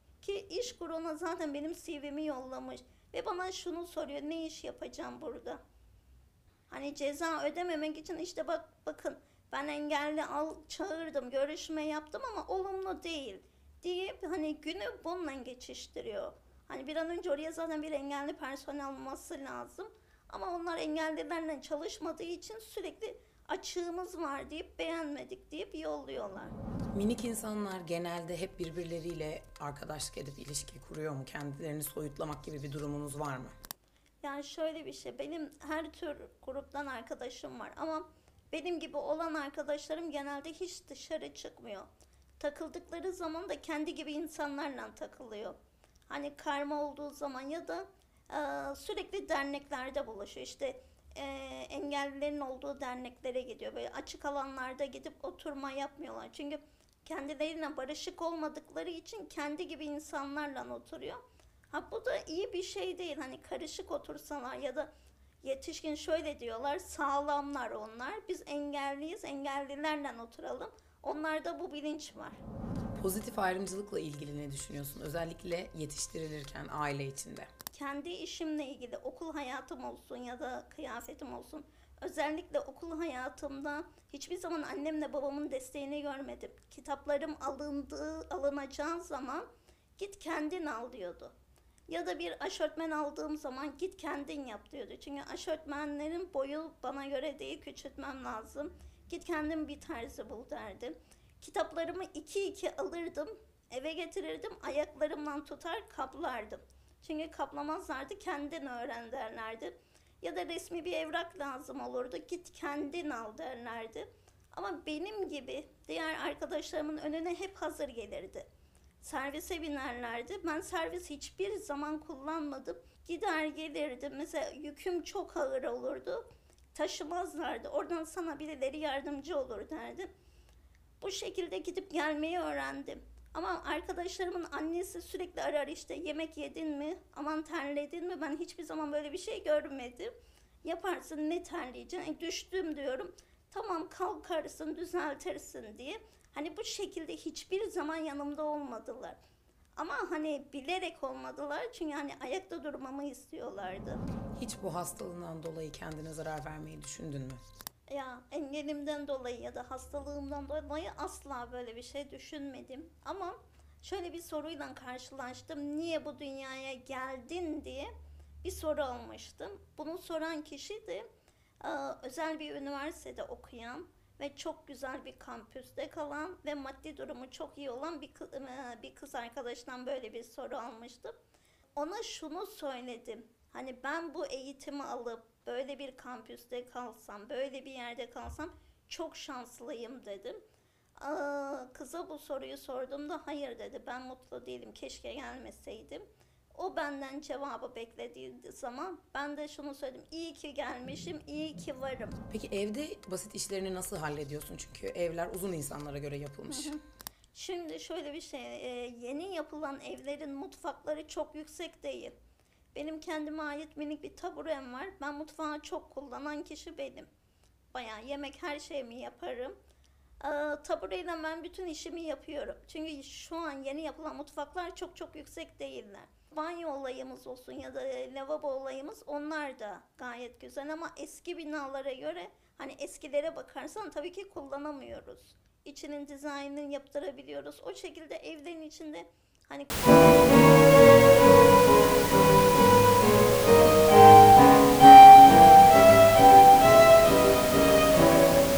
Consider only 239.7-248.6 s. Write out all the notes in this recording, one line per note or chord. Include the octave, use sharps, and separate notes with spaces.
D#2 C#3 E3 G3 B4
D#2 D#3 A#3 C#4 C#5
A#2 A#3 C#4
G2 D#3 A#3 C#4 B4
E2 C#3 G#3
G2 D#3 G3 C#4 B4
G#2 G3 A#3 C#4 B4
A#2 G#3 B3 C#5
G2 D#3 A#3 D#5
G#2 D#3 G#3 G5
C#3 G#3 B3
C#3 G#3 C#4 G5
G2 E3 A#3 G5
G#2 G3 C#4 E5
E2 C#3 G3 B3 G5
E2 B2 G#3 E5
E2 C#3 G3 B3 D#5
E2 C#3 G3 A#3 D#5
E2 C#3 E3 G3 C#5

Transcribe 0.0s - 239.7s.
Ki iş kuruna zaten benim CV'mi yollamış ve bana şunu soruyor ne iş yapacağım burada? Hani ceza ödememek için işte bak bakın ben engelli al çağırdım görüşme yaptım ama olumlu değil diye hani günü bununla geçiştiriyor. Hani bir an önce oraya zaten bir engelli personel alması lazım. Ama onlar engellilerle çalışmadığı için sürekli açığımız var deyip beğenmedik deyip yolluyorlar. Minik insanlar genelde hep birbirleriyle arkadaşlık edip ilişki kuruyor mu? Kendilerini soyutlamak gibi bir durumunuz var mı? Yani şöyle bir şey, benim her tür gruptan arkadaşım var ama benim gibi olan arkadaşlarım genelde hiç dışarı çıkmıyor. Takıldıkları zaman da kendi gibi insanlarla takılıyor. Hani karma olduğu zaman ya da e, sürekli derneklerde buluşuyor. İşte e, engellilerin olduğu derneklere gidiyor. Böyle açık alanlarda gidip oturma yapmıyorlar. Çünkü kendilerine barışık olmadıkları için kendi gibi insanlarla oturuyor. Ha bu da iyi bir şey değil. Hani karışık otursalar ya da yetişkin şöyle diyorlar. Sağlamlar onlar. Biz engelliyiz. Engellilerle oturalım. Onlarda bu bilinç var. Pozitif ayrımcılıkla ilgili ne düşünüyorsun? Özellikle yetiştirilirken aile içinde. kendi işimle ilgili okul hayatım olsun ya da kıyafetim olsun. Özellikle okul hayatımda hiçbir zaman annemle babamın desteğini görmedim. Kitaplarım alındığı, alınacağı zaman git kendin al diyordu. Ya da bir aşörtmen aldığım zaman git kendin yap diyordu. Çünkü aşörtmenlerin boyu bana göre değil küçültmem lazım. Git kendin bir terzi bul derdi. Kitaplarımı iki iki alırdım, eve getirirdim, ayaklarımdan tutar kaplardım. Çünkü kaplamazlardı, kendin öğren derlerdi. Ya da resmi bir evrak lazım olurdu, git kendin al derlerdi. Ama benim gibi diğer arkadaşlarımın önüne hep hazır gelirdi. Servise binerlerdi. Ben servis hiçbir zaman kullanmadım. Gider gelirdim. Mesela yüküm çok ağır olurdu. Taşımazlardı. Oradan sana birileri yardımcı olur derdi. Bu şekilde gidip gelmeyi öğrendim. Ama arkadaşlarımın annesi sürekli arar işte yemek yedin mi, aman terledin mi? Ben hiçbir zaman böyle bir şey görmedim. Yaparsın ne terleyeceksin? E, düştüm diyorum. Tamam kalkarsın, düzeltirsin diye. Hani bu şekilde hiçbir zaman yanımda olmadılar. Ama hani bilerek olmadılar çünkü hani ayakta durmamı istiyorlardı. Hiç bu hastalığından dolayı kendine zarar vermeyi düşündün mü? Ya engelimden dolayı ya da hastalığımdan dolayı asla böyle bir şey düşünmedim. Ama şöyle bir soruyla karşılaştım. Niye bu dünyaya geldin diye bir soru almıştım. Bunu soran kişi de e, özel bir üniversitede okuyan ve çok güzel bir kampüste kalan ve maddi durumu çok iyi olan bir kız, e, bir kız arkadaştan böyle bir soru almıştım. Ona şunu söyledim. Hani ben bu eğitimi alıp böyle bir kampüste kalsam, böyle bir yerde kalsam çok şanslıyım dedim. Aa, kıza bu soruyu sorduğumda hayır dedi. Ben mutlu değilim. Keşke gelmeseydim. O benden cevabı beklediği zaman ben de şunu söyledim. İyi ki gelmişim, iyi ki varım. Peki evde basit işlerini nasıl hallediyorsun? Çünkü evler uzun insanlara göre yapılmış. Şimdi şöyle bir şey, e, yeni yapılan evlerin mutfakları çok yüksek değil. Benim kendime ait minik bir taburem var. Ben mutfağı çok kullanan kişi benim. Bayağı yemek her şeyimi yaparım. Ee, tabureyle ben bütün işimi yapıyorum. Çünkü şu an yeni yapılan mutfaklar çok çok yüksek değiller. Banyo olayımız olsun ya da lavabo olayımız onlar da gayet güzel ama eski binalara göre hani eskilere bakarsan tabii ki kullanamıyoruz. İçinin dizaynını yaptırabiliyoruz. O şekilde evlerin içinde hani